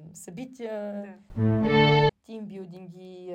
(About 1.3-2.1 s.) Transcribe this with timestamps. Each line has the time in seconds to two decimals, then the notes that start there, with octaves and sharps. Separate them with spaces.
1.39 A2 A3
1.66 D3 A3 A4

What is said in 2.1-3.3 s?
тимбилдинги,